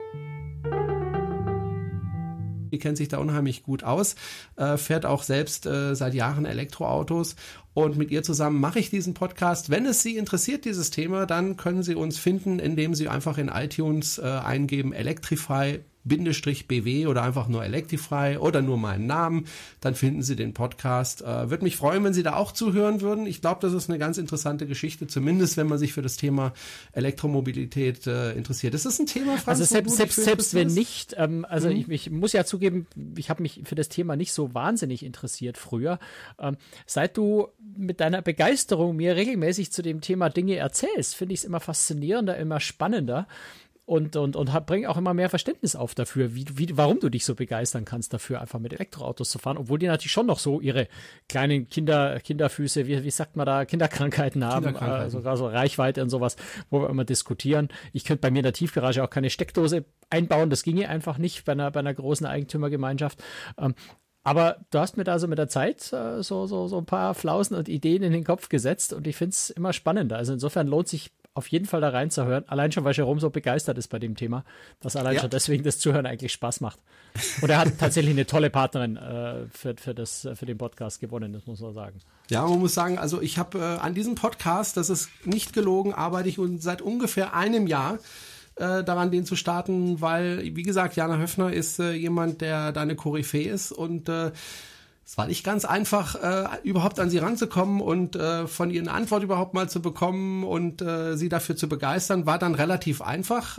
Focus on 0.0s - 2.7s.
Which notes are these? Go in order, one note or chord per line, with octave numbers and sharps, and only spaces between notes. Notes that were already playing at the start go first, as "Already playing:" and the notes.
Already playing: A4
D3
D#2
D3 A#4
G4
G#4
D#2 G4
F#4
F3 G4
G4
G#2
G4
D#3
F#2
E3
G#2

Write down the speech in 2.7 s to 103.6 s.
Die kennt sich da unheimlich gut aus, äh, fährt auch selbst äh, seit Jahren Elektroautos. Und mit ihr zusammen mache ich diesen Podcast. Wenn es Sie interessiert, dieses Thema, dann können Sie uns finden, indem Sie einfach in iTunes äh, eingeben Electrify Bindestrich BW oder einfach nur Electrify oder nur meinen Namen, dann finden Sie den Podcast. Äh, Würde mich freuen, wenn Sie da auch zuhören würden. Ich glaube, das ist eine ganz interessante Geschichte, zumindest wenn man sich für das Thema Elektromobilität äh, interessiert. Das ist ein Thema, Franz, Also selbst, selbst, selbst wenn nicht, ähm, also ich, ich muss ja zugeben, ich habe mich für das Thema nicht so wahnsinnig interessiert früher. Ähm, seit du mit deiner Begeisterung mir regelmäßig zu dem Thema Dinge erzählst, finde ich es immer faszinierender, immer spannender. Und, und, und hab, bring auch immer mehr Verständnis auf dafür, wie, wie, warum du dich so begeistern kannst dafür, einfach mit Elektroautos zu fahren, obwohl die natürlich schon noch so ihre kleinen Kinder, Kinderfüße, wie, wie sagt man da, Kinderkrankheiten haben, Kinderkrankheiten. Äh, sogar so Reichweite und sowas, wo wir immer diskutieren. Ich könnte bei mir in der Tiefgarage auch keine Steckdose einbauen, das ginge einfach nicht bei einer, bei einer großen Eigentümergemeinschaft. Ähm, aber du hast mir da so mit der Zeit äh, so, so, so ein paar Flausen und Ideen in den Kopf gesetzt und ich find's immer spannender. Also insofern lohnt sich auf jeden Fall da reinzuhören. Allein schon, weil Jerome so begeistert ist bei dem Thema, dass allein Ja. schon deswegen das Zuhören eigentlich Spaß macht. Und er hat tatsächlich eine tolle Partnerin äh, für, für, das, für den Podcast gewonnen, das muss man sagen. Ja, man muss sagen, also ich habe äh, an diesem Podcast, das ist nicht gelogen, arbeite ich seit ungefähr einem Jahr äh, daran, den zu starten, weil, wie gesagt, Jana Höfner ist äh, jemand, der da eine Koryphäe ist und äh, es war nicht ganz einfach, äh, überhaupt an sie ranzukommen und äh, von ihr eine Antwort überhaupt mal zu bekommen und äh, sie dafür zu begeistern, war dann relativ einfach,